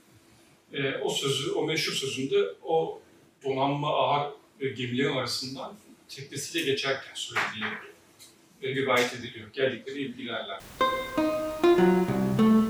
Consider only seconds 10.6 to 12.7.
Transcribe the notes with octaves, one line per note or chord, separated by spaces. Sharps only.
C5
D#4
F4
F#3
C2
A3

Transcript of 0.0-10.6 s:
Ee, o sözü, o meşhur sözünde o donanma ağır e, gemilerin arasından teknesiyle geçerken söylediği e, rivayet ediliyor. Geldikleri bilgilerler